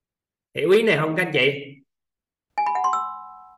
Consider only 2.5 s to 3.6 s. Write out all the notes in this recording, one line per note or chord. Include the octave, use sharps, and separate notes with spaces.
G#5
B5
F#5
C6
E6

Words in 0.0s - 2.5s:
Hiểu ý này không các anh chị?